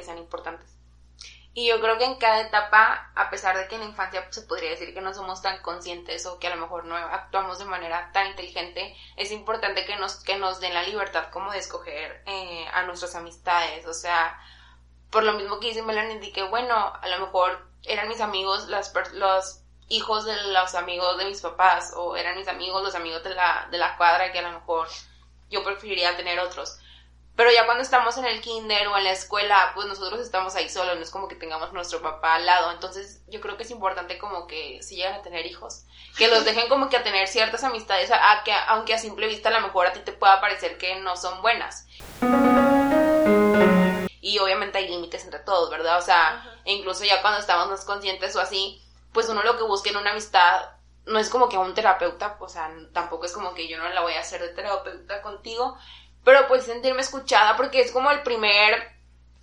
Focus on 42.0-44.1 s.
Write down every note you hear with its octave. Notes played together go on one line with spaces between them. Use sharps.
B3
C#4
B3
C#4
D#4
G#3
G#3
F#3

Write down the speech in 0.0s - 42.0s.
sean importantes. Y yo creo que en cada etapa, a pesar de que en la infancia pues, se podría decir que no somos tan conscientes o que a lo mejor no actuamos de manera tan inteligente, es importante que nos, que nos den la libertad como de escoger eh, a nuestras amistades. O sea, por lo mismo que dice Melanie, que bueno, a lo mejor eran mis amigos las los hijos de los amigos de mis papás o eran mis amigos los amigos de la, de la cuadra que a lo mejor yo preferiría tener otros. Pero ya cuando estamos en el kinder o en la escuela, pues nosotros estamos ahí solos, no es como que tengamos nuestro papá al lado. Entonces yo creo que es importante como que si llegan a tener hijos, que los dejen como que a tener ciertas amistades, a, que aunque a simple vista a lo mejor a ti te pueda parecer que no son buenas.